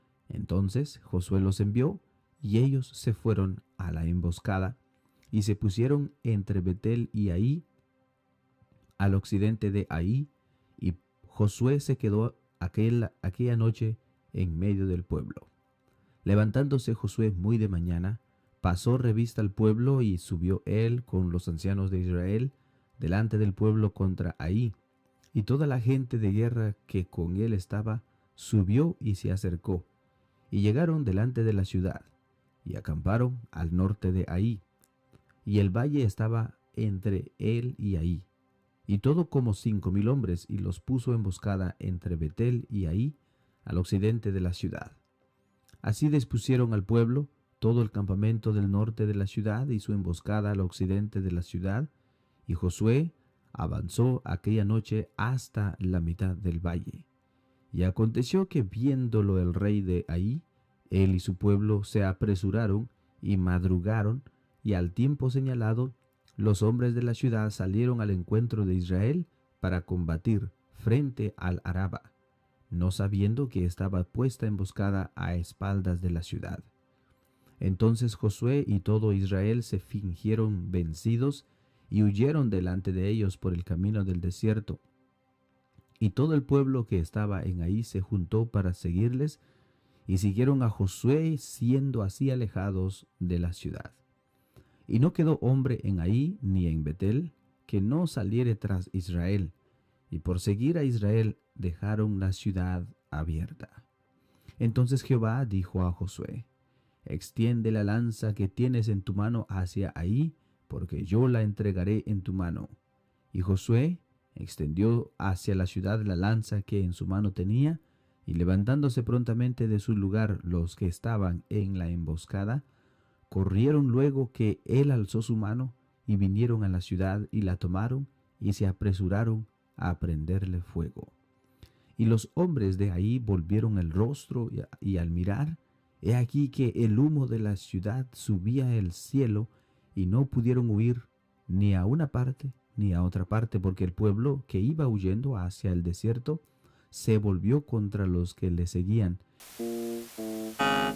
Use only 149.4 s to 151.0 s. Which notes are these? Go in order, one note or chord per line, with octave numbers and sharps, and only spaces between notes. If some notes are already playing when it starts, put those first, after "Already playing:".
A#2
A2
G#1 C#3